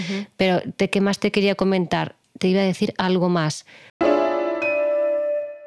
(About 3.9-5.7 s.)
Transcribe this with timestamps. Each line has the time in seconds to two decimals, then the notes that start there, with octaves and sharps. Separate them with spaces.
4.01 D4 E4 F4 G#4 C#5
4.62 D5 D#7